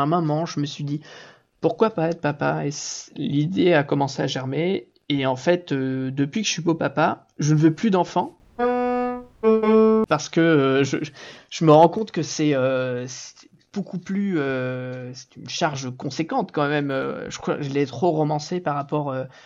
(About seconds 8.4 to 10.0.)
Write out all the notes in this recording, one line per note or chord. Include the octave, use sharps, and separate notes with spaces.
B3
A3
A3